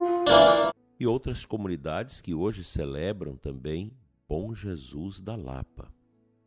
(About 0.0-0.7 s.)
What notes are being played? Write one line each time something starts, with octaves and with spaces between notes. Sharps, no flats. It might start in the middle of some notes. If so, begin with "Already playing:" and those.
Already playing: F4
E3 A#3 D4